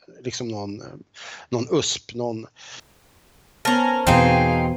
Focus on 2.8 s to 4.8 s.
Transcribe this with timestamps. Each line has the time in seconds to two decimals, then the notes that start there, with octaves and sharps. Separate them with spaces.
3.65 B3 C#4 A#4 C5 A5
4.07 E2 B2 C4 D#4 G#4 B4 F5